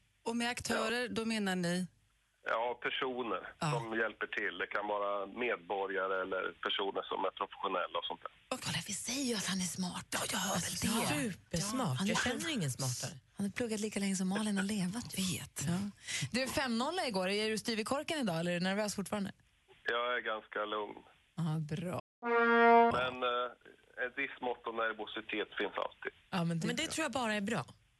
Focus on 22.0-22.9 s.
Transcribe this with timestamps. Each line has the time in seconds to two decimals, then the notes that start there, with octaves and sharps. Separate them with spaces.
22.24 A#3